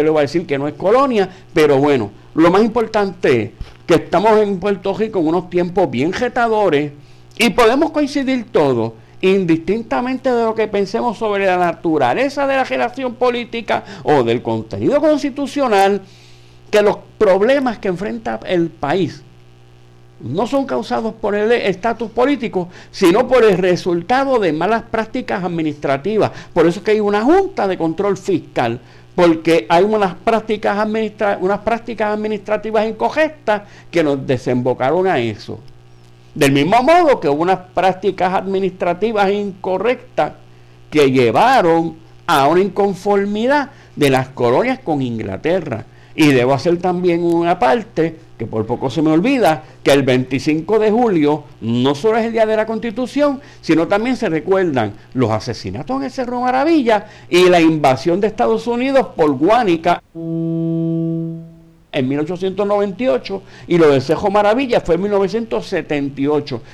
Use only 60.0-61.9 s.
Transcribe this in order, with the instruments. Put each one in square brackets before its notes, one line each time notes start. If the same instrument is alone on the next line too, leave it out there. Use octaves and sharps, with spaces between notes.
[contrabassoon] E3